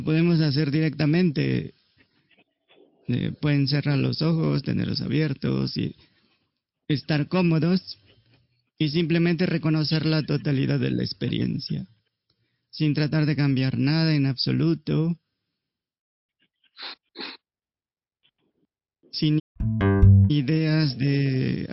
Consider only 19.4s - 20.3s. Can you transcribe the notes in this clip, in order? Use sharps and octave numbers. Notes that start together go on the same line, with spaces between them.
A2
G2
G2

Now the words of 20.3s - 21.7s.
ideas de